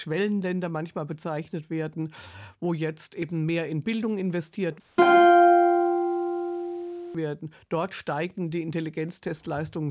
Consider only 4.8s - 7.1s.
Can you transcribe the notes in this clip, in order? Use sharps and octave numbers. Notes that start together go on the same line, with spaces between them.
F4 G5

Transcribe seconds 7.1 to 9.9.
werden, dort steigen die Intelligenztestleistungen